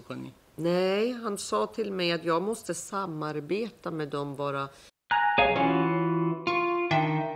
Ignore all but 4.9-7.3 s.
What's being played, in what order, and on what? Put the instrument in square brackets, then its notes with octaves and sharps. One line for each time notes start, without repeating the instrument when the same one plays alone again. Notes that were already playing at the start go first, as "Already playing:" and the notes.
[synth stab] G#5 A#5 [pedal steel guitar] F#6
[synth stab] B1 [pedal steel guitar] G#4 C#5 F5
[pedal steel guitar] E3 F4 F#4 [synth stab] C#4
[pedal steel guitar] F4 [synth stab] F5 C#6
[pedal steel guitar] D#3 [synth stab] D4 E5 G5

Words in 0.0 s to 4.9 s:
بکنی Nej, han sa till mig att jag måste samarbeta med dem, vara